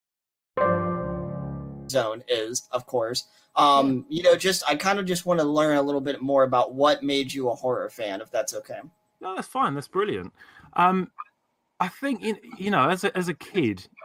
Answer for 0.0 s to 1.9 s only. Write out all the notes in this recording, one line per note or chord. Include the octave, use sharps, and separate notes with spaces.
G2 F3 C5 D5
C#2